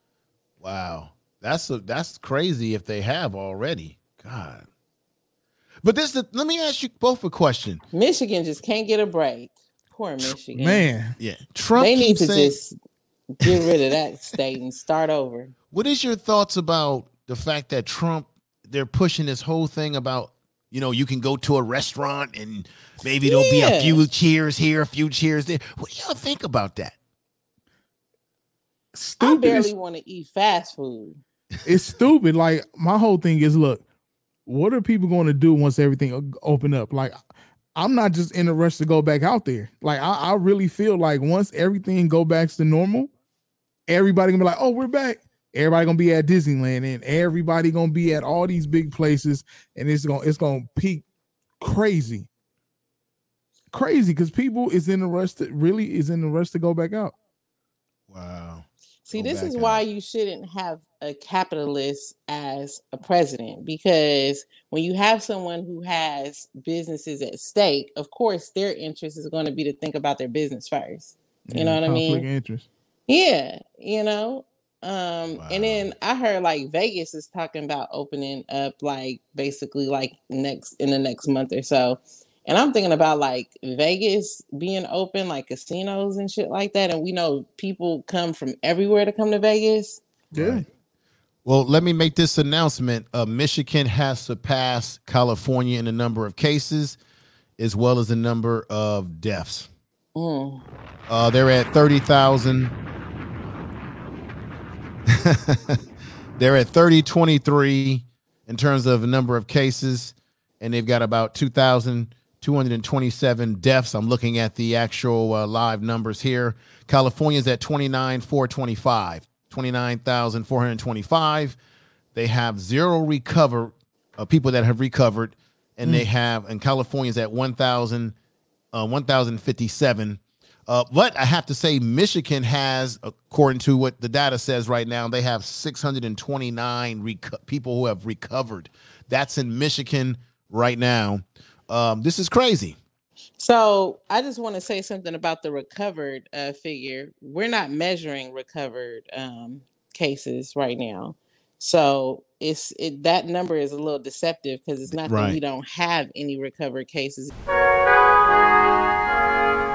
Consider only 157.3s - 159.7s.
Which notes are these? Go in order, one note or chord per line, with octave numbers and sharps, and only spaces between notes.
B3 F#4 A#4 C#5
G#4 B4
G#3 D#4 F#4 G#4
G#4
A#3 C#4 F4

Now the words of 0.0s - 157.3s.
Wow. That's a, that's crazy if they have already. God. But this the, let me ask you both a question. Michigan just can't get a break. Poor Michigan. Man, Yeah. Trump they need to saying, just get rid of that state and start over. What is your thoughts about the fact that Trump they're pushing this whole thing about you know you can go to a restaurant and maybe there'll be a few cheers here, a few cheers there. What do y'all think about that? Stupid. I stupid. barely want to eat fast food. it's stupid. Like my whole thing is, look, what are people going to do once everything o- open up? Like, I'm not just in a rush to go back out there. Like, I, I really feel like once everything go back to normal, everybody gonna be like, oh, we're back. Everybody gonna be at Disneyland, and everybody gonna be at all these big places, and it's gonna it's gonna peak crazy, crazy because people is in the rush to really is in the rush to go back out. Wow. See, Go this is out. why you shouldn't have a capitalist as a president because when you have someone who has businesses at stake, of course, their interest is going to be to think about their business first. You know what I mean? of Interest. Yeah, you know. Um Wow. and then I heard like Vegas is talking about opening up like basically like next in the next month or so. And I'm thinking about like Vegas being open like casinos and shit like that and we know people come from everywhere to come to Vegas. Yeah. Right. Well, let me make this announcement. Uh, Michigan has surpassed California in the number of cases as well as the number of deaths. Mm. Uh, they're at 30,000. they're at 3023 in terms of number of cases, and they've got about 2,227 deaths. I'm looking at the actual uh, live numbers here. California's at 29,425, 29,425. They have zero recovered uh, people that have recovered, and they have, and California's at 1,000 uh, 1,057. Uh, but I have to say, Michigan has, according to what the data says right now, they have 629 reco- people who have recovered. That's in Michigan right now. Um, this is crazy. So I just want to say something about the recovered uh, figure. We're not measuring recovered um, cases right now, so it's it that number is a little deceptive because it's not that we don't have any recovered cases.